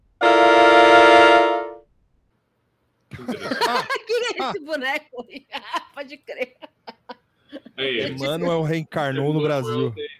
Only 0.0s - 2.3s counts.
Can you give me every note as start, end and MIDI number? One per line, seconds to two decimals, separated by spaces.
0.22 1.77 64
0.22 1.77 65
0.22 1.77 69
0.22 1.77 70
0.22 1.77 74
0.22 1.77 77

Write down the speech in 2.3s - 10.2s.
Quem é Ah. esse boneco? Pode crer. Aí, Emmanuel reencarnou no Brasil.